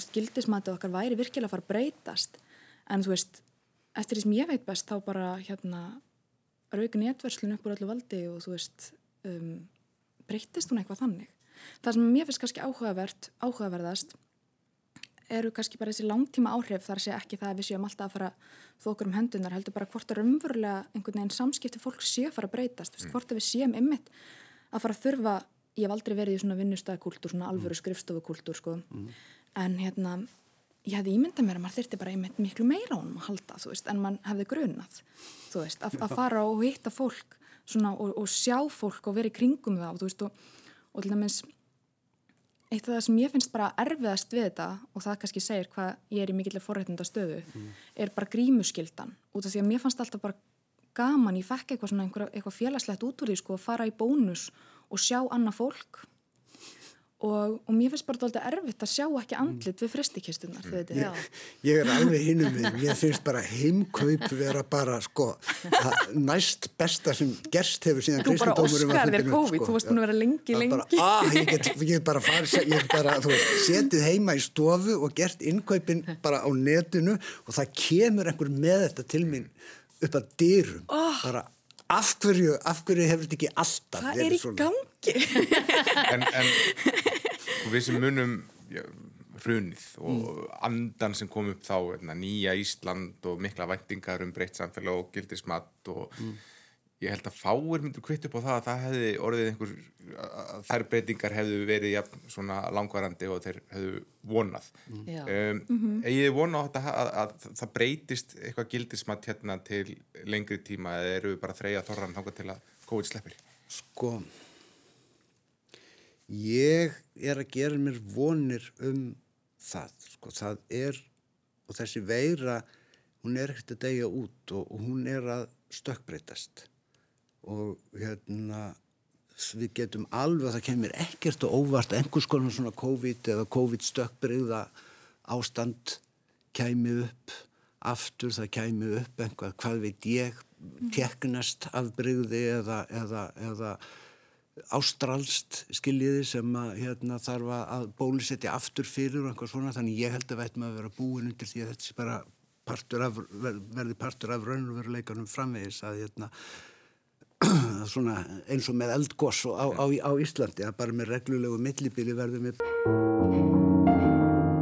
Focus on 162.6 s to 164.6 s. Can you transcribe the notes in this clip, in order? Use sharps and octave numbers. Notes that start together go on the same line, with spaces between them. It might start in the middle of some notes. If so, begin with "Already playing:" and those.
Already playing: A#4
A2
F#2
D#3
F#2
D#3
F2 F5
D#3
F2
D#3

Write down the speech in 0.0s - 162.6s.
veist, gildismatið okkar væri virkilega að fara að breytast. En þú veist, eftir því sem ég veit best þá bara hérna rauk netverslun það sem mér finnst kannski áhugavert áhugaverðast eru kannski bara þessi langtíma áhrif þar sé ekki það að við séum alltaf að fara þokur um hendunar heldur bara hvort að raunverulega einhvern veginn samskipti fólk sé að fara að breytast mm. hvort að við séum ymmit að fara að þurfa ég hef aldrei verið í svona vinnustæðkultúr svona alvöru skrifstofukultúr sko. Mm. En hérna ég hefði ímyndað mér að maður þurfti bara einmitt miklu meira á hann að halda þú veist en mann hefði grunað þú veist að, að fara og hitta fólk svona og, og sjá fólk og vera í kringum það þú veist og, og til dæmis eitt af það sem ég finnst bara erfiðast við þetta og það kannski segir hvað ég er í mikilvæg forrætnda stöðu mm. er bara grímuskyldan út af því að mér fannst alltaf bara gaman ég fekk eitthvað eitthvað félagslegt út úr því sko að fara í bónus og sjá annað fólk Og, og mér finnst bara alltaf erfitt að sjá ekki andlit við fristikistunar ég, ég er alveg hinnum við mér finnst bara heimkaup vera bara sko, næst besta sem gerst hefur síðan þú bara oskar þér COVID, sko, þú varst búin að vera lengi lengi bara, ah, ég get, get bara farið ég get bara, veist, setið heima í stofu og gert innkaupin bara á netinu og það kemur einhver með þetta til mín upp að dyrum. Oh. bara af hverju, af hverju hefur þetta ekki alltaf það er í svona? gangi? En, en við sem munum já, hrunið og mm. andan sem kom upp þá hérna, nýja Ísland og mikla vendingar um breytt samfélag og gildismat og mm. ég held að fáir myndur kvitt upp á það að það hefði orðið einhver þær breytingar hefðu verið ja, svona langvarandi og þeir hefðu vonað mm. um, mm -hmm. eigið vona að, að, að það breytist eitthvað gildismat hérna til lengri tíma eða eru við bara að þreja þorran hanga til að COVID sleppir? Sko ég er að gera mér vonir um það sko það er og þessi veira hún er ekkert að degja út og, og hún er að stökkbreytast. Og hérna við getum alveg að það kemur ekkert og óvart einhvers konar svona COVID eða COVID stökkbreyða ástand kæmi upp aftur það kæmi upp einhvað hvað veit ég teknast afbreyði eða, eða, eða ástralst skiljiði sem að hérna, þarf að bólusetja aftur fyrir og einhver svona þannig ég held að veitum að vera búin undir því að þetta sé bara partur af, verði partur af raunveruleikanum framvegis að hérna, svona, eins og með eldgoss á, á, á Íslandi að bara með reglulegu millibili verðum við